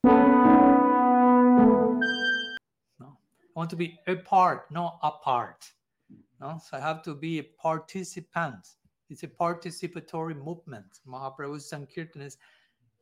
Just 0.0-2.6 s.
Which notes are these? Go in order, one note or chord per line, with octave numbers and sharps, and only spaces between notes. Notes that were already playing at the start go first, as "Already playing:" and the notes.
B3 C#4 A4
A3 C#4 D#4
A3 A4
G6